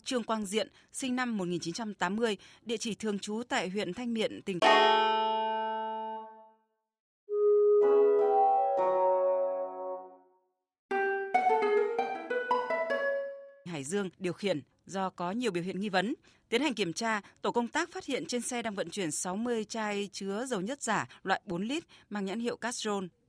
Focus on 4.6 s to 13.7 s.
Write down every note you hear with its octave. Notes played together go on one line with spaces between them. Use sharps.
A3 F#4 G#4
G#4
C#4 B4 E5
E5 G5
C#5
F#3 A#5
G4
F#5
A4
G#4
A#4
G5
E4
B4
B5
E5
C#5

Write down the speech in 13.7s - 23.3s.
Hải Dương điều khiển do có nhiều biểu hiện nghi vấn. Tiến hành kiểm tra, tổ công tác phát hiện trên xe đang vận chuyển 60 chai chứa dầu nhất giả loại 4 lít mang nhãn hiệu Castrol